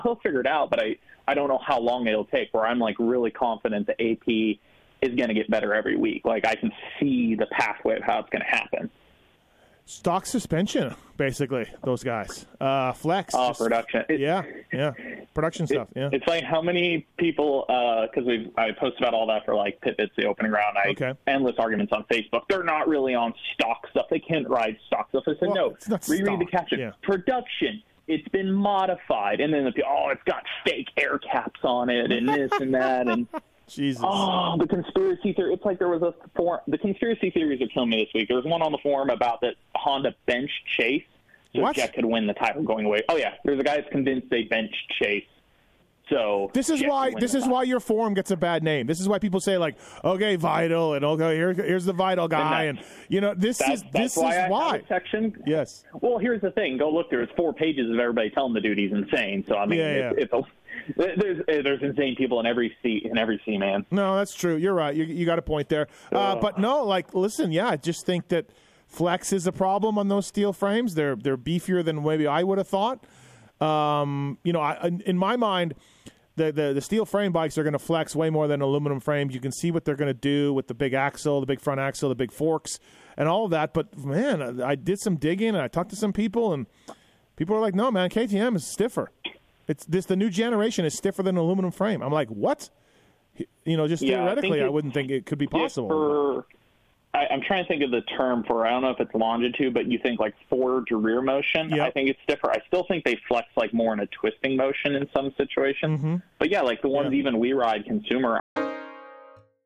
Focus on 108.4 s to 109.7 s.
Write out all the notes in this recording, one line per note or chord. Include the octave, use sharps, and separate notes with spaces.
C#4 D#4 A#4 C5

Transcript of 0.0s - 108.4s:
oh, he'll figure it out, but I I don't know how long it'll take. Where I'm like really confident the AP is going to get better every week. Like I can see the pathway of how it's going to happen. Stock suspension, basically. Those guys. Uh, flex. Oh, just- production. It- Yeah, yeah. Production stuff. Yeah. It's like how many people because we I posted about all that for like Pipits, the opening round. I Okay. endless arguments on Facebook. They're not really on stock stuff. They can't ride stock stuff. I said Well, no. it's not Reread the caption. yeah. Production. It's been modified, and then the oh, it's got fake air caps on it, and this and that, and Jesus. Oh, the conspiracy theory. It's like there was a forum. The conspiracy theories are killing me this week. There was one on the forum about that Honda bench Chase so What? Jet could win the title going away. Oh yeah, there's a guy that's convinced they bench Chase. So This is Jet why this is title. why your forum gets a bad name. This is why people say like, okay, vital, and okay, here, here's the vital guy, and that- you know this That's, is this why is I why. section. Yes. Well, here's the thing. Go look. There's four pages of everybody telling the dude he's insane. So I mean, Yeah, it's, it's a, there's there's insane people in every seat in every C man. No, that's true. You're right. You, you got a point there. Uh, but no, like, listen, yeah, I just think that flex is a problem on those steel frames. They're they're beefier than maybe I would have thought. Um, you know, I, in, in my mind, the, the the steel frame bikes are going to flex way more than aluminum frames. You can see what they're going to do with the big axle, the big front axle, the big forks, and all of that. But man, I, I did some digging and I talked to some people, and people are like, "No, man, KTM is stiffer. It's this the new generation is stiffer than an aluminum frame." I'm like, "What?" You know, just Yeah, theoretically, think I, wouldn't think it could be possible. I, I'm trying to think of the term for. I don't know if it's longitude, but you think like forward to rear motion. Yep. I think it's different. I still think they flex like more in a twisting motion in some situations. But yeah, like the ones Mm-hmm. Yeah. even we ride consumer.